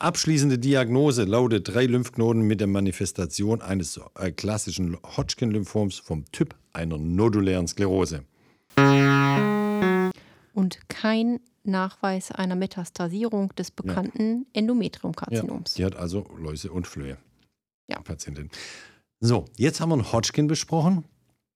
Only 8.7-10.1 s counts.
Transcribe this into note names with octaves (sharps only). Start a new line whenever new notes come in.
C#3
G#3
F#3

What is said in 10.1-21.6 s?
Und kein Nachweis einer Metastasierung des bekannten Endometriumkarzinoms. Die hat also Läuse und Flöhe. Ja. Patientin. So, jetzt haben wir einen Hodgkin besprochen.